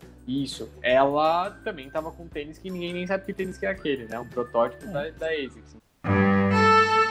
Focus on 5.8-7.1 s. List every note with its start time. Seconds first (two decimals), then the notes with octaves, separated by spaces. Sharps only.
6.04 G2
6.53 A4